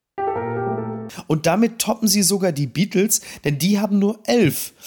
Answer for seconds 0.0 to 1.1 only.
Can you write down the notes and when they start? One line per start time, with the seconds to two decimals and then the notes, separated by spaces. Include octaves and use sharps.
0.18 G4
0.27 A4
0.35 A#2 A#4
0.57 G4
0.67 A3
0.78 A4